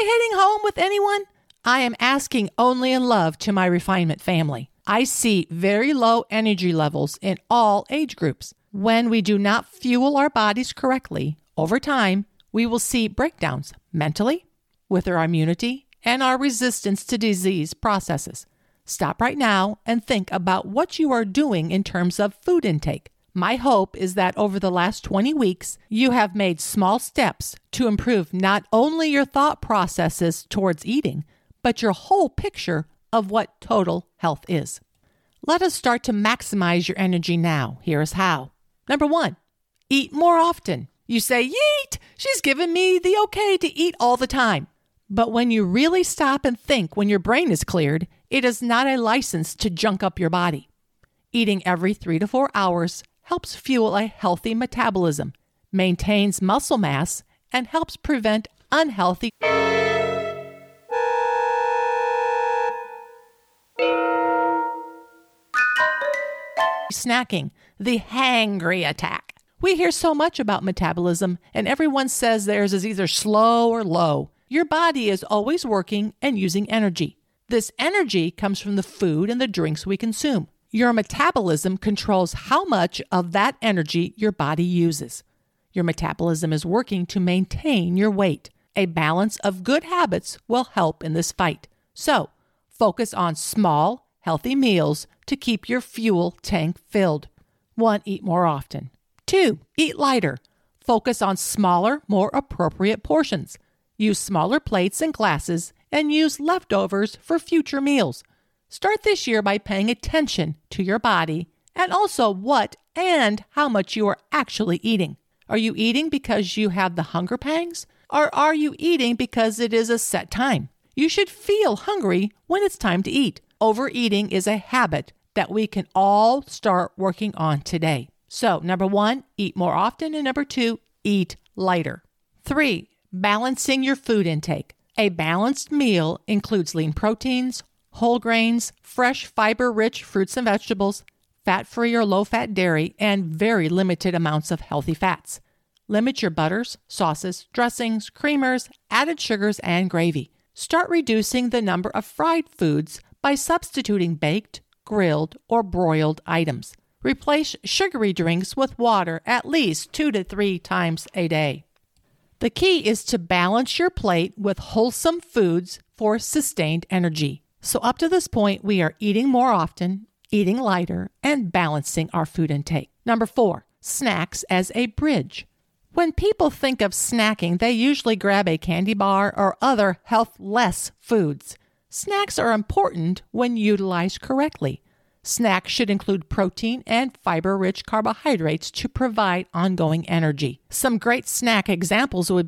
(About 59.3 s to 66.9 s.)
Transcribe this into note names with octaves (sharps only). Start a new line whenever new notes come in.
F#2 C#3 A4 A#4 D#5 E5
A#4 B4 G#5 A5
E4 A#4 B4 C#5 F5
D#6 F#6 A6 D#7
D#5 B5 C6 G6 A#6 F#7
C#5 D5
B6
E5 F#5 A5 C6 A6 G7